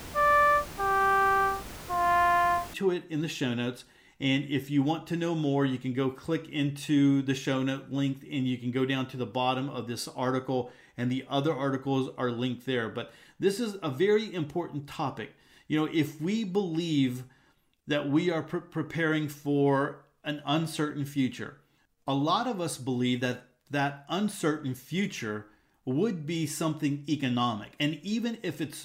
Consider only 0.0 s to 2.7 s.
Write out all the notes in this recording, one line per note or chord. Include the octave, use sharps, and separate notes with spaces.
D5
G4
F4